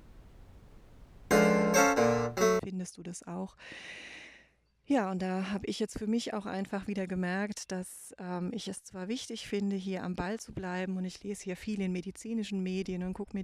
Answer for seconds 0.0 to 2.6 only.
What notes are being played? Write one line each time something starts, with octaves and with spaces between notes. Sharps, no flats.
C#2 D3 F3 C6
C#4 F4 A4 C5 C#5
A#2 D3
F#3 A3